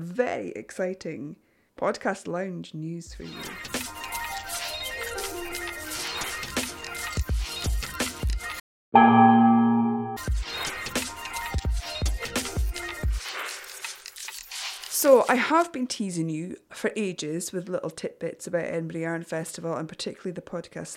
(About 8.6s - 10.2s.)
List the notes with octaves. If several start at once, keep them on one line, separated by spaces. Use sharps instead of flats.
A#2 G#4 G5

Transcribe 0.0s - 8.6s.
very exciting podcast lounge news for you.